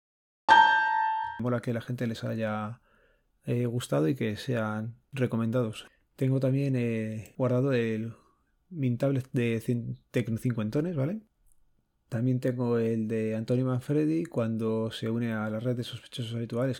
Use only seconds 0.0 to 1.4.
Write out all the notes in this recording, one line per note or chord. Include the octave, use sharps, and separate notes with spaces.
A5 A#5 G6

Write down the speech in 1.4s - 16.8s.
mola que la gente les haya eh, gustado y que sean recomendados. Tengo también eh, guardado el min tablet de Tecno Cincuentones, ¿vale? También tengo el de Antonio Manfredi cuando se une a la red de sospechosos habituales